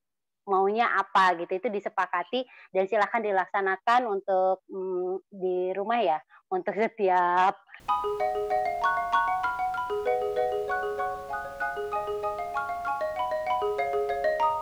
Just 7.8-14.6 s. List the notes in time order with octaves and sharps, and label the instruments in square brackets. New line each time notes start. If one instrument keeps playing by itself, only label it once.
[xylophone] G#5 B5 D#6
G#4
D#5 F#5
G#4
D#5 F#5
F5
A#5 C#6 F#6
F5
A#5 C#6 F#6
F#5
B5 F6
F#5
B5 F6
G#4
B4 D#5 F#5
G#4
B4 D#5 F#5
G#4
C#5 F#5 C#6 F#6
G#4
C#5 F#5 C#6 F#6
C#5
F5 G#5 D#6 F#6
C#5
F5 G#5 D#6 F#6
G#4
D#5 G#5 D#6
G#4
D#5 G#5 D#6
F5
G#5 C#6 F6
F5
G#5 C#6 F6
D#5
F#5 B5
D#5
F#5 B5
G#4
C#5 F5
G#4
C#5 F5
D#5
A#5 D#6